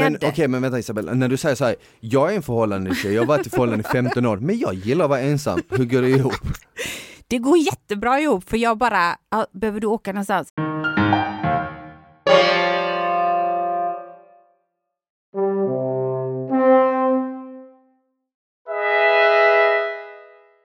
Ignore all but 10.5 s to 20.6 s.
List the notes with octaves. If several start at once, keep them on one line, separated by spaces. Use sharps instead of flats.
D#3
F6
G#2
G5
D#2
F3 G3 C#5
G3
C3
C4
G#4 B4 D#5 E5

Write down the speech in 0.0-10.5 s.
Men okej men vänta Isabella, när du säger så här, jag är en förhållande tjej, jag har varit i förhållande i 15 år, men jag gillar att vara ensam, hur går det ihop? Det går jättebra ihop för jag bara, behöver du åka någonstans?